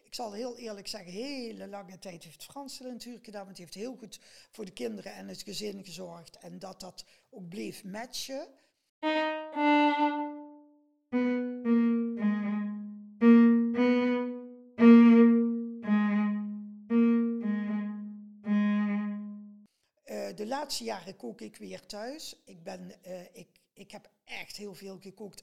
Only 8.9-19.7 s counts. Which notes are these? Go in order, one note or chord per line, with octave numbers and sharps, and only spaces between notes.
D#4
D4
B3
A#3
G#3
A#3
B3
A#3
G#3
A#3
G#3
G#3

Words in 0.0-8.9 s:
Ik zal heel eerlijk zeggen, hele lange tijd heeft Frans natuurlijk gedaan. Want die heeft heel goed voor de kinderen en het gezin gezorgd. En dat dat ook bleef matchen.